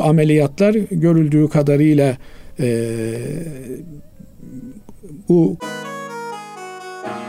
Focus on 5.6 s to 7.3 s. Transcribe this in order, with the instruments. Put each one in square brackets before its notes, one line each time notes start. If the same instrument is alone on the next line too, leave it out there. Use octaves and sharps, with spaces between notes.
[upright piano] D#3 G#3 B3 [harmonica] B4
[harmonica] C#5
A#4
G#4
F#4
F#4
[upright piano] A#2 G#3 D#4 F#4 [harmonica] G#4